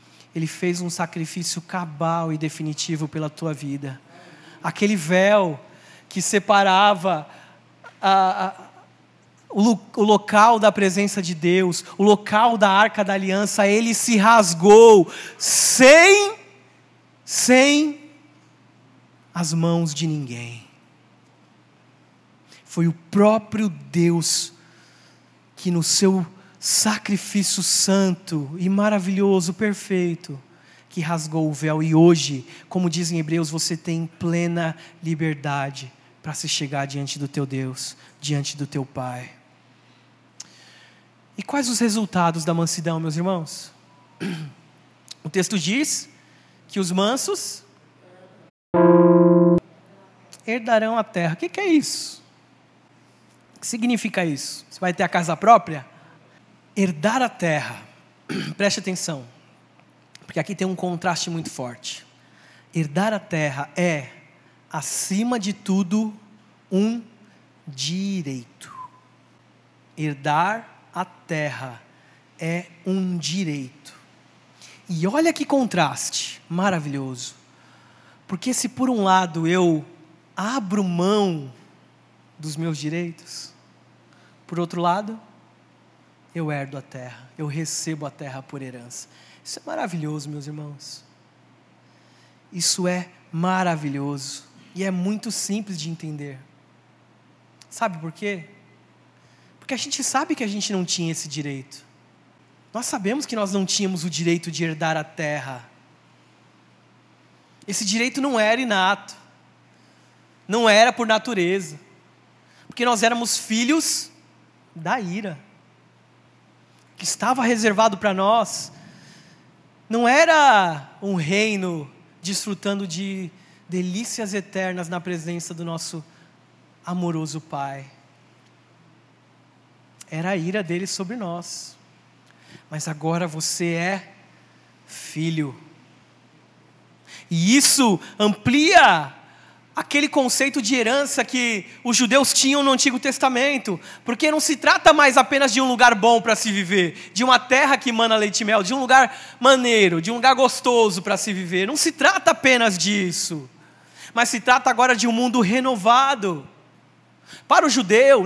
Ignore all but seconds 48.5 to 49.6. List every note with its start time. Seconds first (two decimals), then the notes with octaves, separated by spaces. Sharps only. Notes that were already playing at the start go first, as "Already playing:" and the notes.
48.74 F3 E4 C5